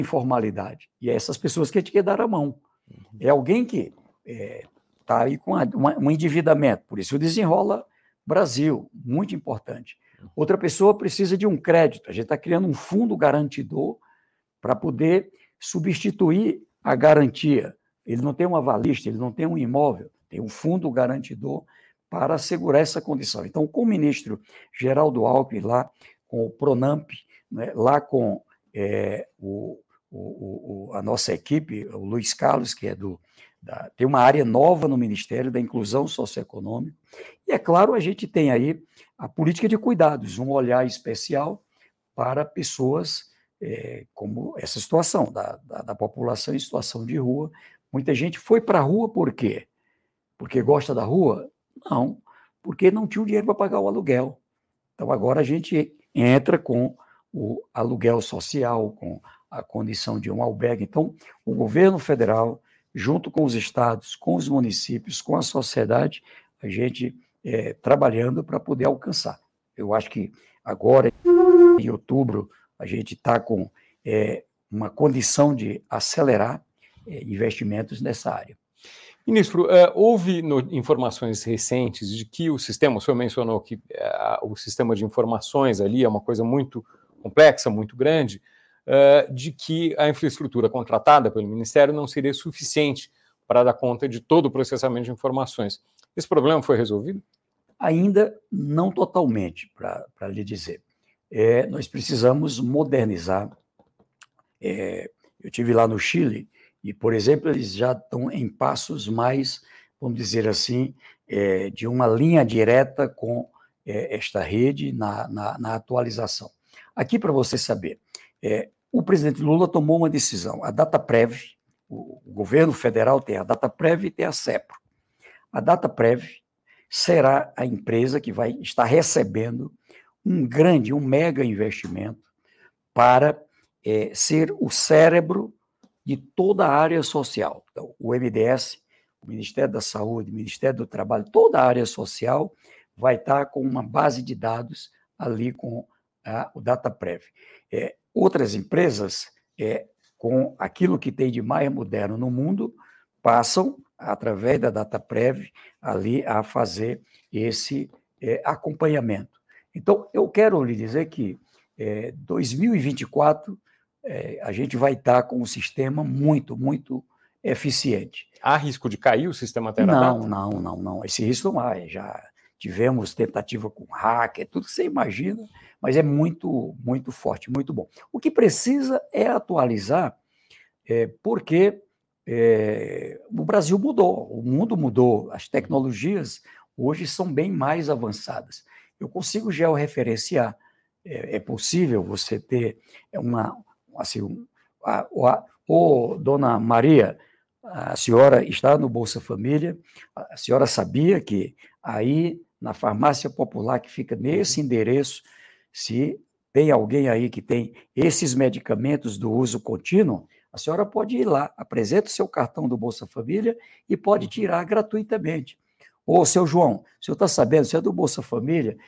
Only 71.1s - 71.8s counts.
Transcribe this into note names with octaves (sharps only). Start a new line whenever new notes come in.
F4
F#4
F4
F4